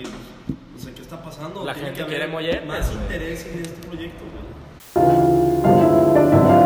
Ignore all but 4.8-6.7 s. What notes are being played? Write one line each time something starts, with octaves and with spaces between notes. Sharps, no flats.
D2 C#3 E3 F4 F5
G1 G2 D3 F3 G#3 F4 F5
E4 E5
D4 D5
G#1 G2 D3 F#3 E4 E5
F4 F5